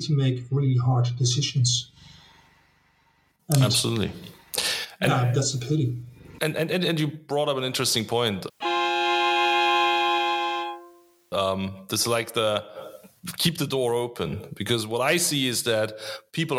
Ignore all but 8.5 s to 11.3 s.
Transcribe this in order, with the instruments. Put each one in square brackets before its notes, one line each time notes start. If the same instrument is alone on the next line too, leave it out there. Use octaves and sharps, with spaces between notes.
[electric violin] F4 C5 [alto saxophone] G#5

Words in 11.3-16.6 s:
Um, this like the keep the door open because what I see is that people